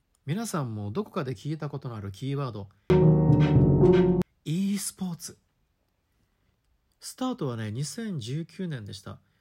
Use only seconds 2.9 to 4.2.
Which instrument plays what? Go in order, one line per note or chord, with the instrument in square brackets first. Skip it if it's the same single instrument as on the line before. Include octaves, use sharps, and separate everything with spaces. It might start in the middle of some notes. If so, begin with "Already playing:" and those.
Already playing: [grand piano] D#2 [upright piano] F#3
[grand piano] D#2
D3
F#1
[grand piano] F3 [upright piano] F#3